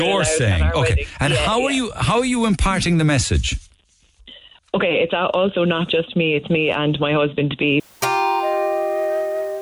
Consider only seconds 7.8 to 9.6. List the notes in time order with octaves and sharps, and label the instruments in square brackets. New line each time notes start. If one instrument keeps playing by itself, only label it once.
[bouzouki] F4 G4 [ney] A#5
[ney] D#5